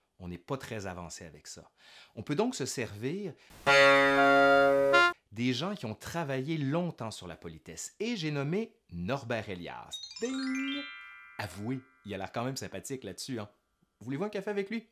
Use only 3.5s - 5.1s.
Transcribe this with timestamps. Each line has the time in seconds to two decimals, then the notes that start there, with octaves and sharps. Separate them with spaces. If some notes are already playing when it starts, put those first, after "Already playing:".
3.67 C#3 C#4
4.17 F5
4.93 F4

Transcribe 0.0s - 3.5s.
on n'est pas très avancé avec ça. On peut donc se servir